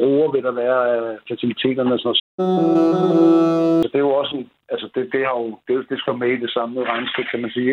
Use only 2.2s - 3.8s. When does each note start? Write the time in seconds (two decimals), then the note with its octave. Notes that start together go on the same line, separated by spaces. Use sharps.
2.39 F#3
2.58 E3
2.75 E3
2.92 F#3
3.02 F#3
3.11 E3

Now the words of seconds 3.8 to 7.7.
Så det er jo også en, altså det, det, har jo, det, det skal med i det samme regnskab, kan man sige.